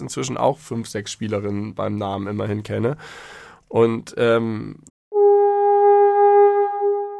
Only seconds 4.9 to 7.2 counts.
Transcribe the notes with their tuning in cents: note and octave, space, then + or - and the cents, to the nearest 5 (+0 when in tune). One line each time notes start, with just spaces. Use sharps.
G#4 -35